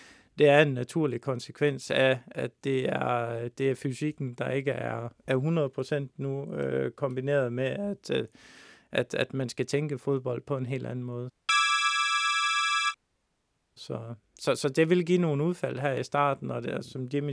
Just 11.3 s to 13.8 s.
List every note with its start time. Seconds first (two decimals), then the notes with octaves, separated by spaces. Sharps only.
11.49 D6 E6 G#6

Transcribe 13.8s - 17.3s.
Så, så, så det vil give nogle udfald her i starten, og det, som Jimmy